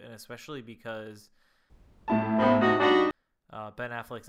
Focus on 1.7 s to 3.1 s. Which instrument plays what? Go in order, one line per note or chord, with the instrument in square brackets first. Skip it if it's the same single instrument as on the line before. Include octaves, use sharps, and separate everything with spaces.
[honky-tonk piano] A2 E4 A5
[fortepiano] A1 B3 [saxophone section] G#2 E3 C4
[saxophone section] C3 F#4 [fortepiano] D#4
[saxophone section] G3 F#4 [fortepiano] D4 D#4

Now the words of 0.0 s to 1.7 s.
and especially because